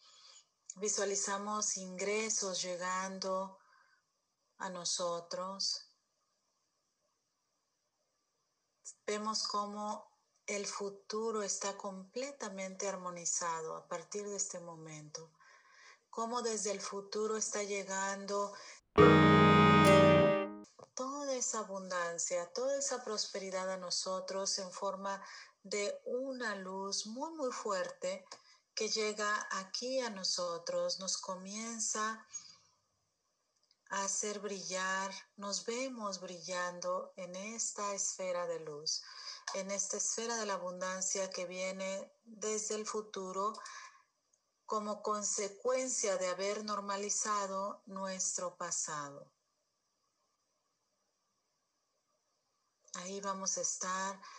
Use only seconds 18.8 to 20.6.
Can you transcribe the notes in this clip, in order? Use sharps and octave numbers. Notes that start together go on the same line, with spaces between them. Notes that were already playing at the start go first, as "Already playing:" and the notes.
F#2 D#3 G#3 D#4 G#4 A#4 B4
D4 G4